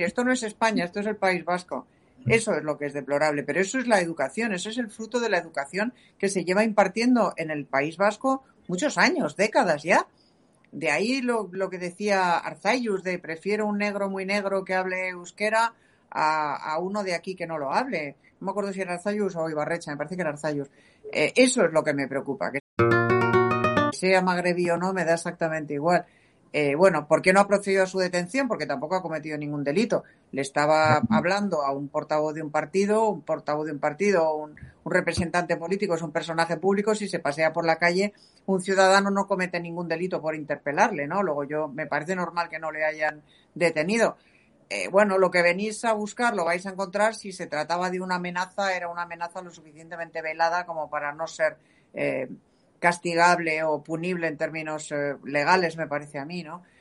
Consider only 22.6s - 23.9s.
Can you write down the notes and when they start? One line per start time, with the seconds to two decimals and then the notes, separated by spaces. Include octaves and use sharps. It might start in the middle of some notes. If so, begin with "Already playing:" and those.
22.79 A#2
22.91 F4
23.10 F#4
23.21 A#4
23.33 F#4
23.51 D#5
23.64 D#5
23.77 D4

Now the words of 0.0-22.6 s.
esto no es España, esto es el País Vasco. Eso es lo que es deplorable, pero eso es la educación, eso es el fruto de la educación que se lleva impartiendo en el País Vasco muchos años, décadas ya. De ahí lo, lo que decía Arzayus, de prefiero un negro muy negro que hable euskera a, a uno de aquí que no lo hable. No me acuerdo si era Arzayus o Ibarrecha, me parece que era Arzayus. Eh, eso es lo que me preocupa, que